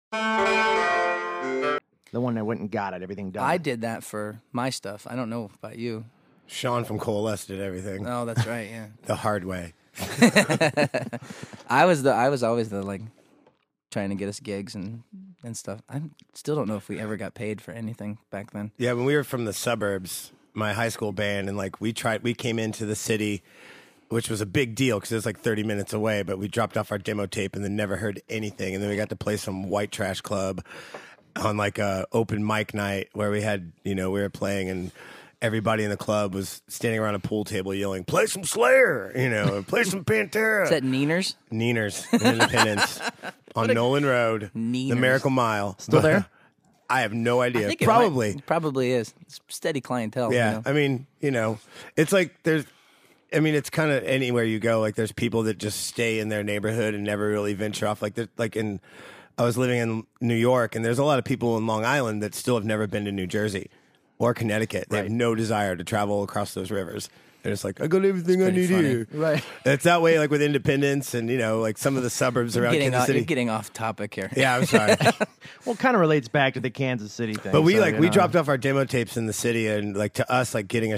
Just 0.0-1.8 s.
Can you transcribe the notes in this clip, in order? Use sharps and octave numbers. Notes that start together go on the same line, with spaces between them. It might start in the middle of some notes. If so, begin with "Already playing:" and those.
A3
G3
A3
F3
C3
D3